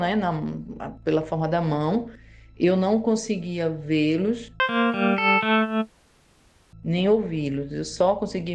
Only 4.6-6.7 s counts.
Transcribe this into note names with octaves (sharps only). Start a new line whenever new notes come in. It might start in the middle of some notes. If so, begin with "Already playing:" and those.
Already playing: C5
A#3
G3
A4
A3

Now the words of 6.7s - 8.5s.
nem ouvi-los. Eu só conseguia